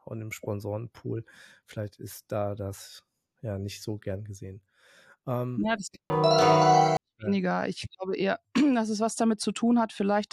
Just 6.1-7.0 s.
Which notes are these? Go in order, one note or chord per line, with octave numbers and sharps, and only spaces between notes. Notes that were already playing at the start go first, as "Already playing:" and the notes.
Already playing: D#3 F#3 B3
E5
F5
D#3 F#3 B3 F#5
F#5
G5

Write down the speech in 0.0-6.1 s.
auch im Sponsorenpool. Vielleicht ist da das ja nicht so gern gesehen. Ähm, ja, das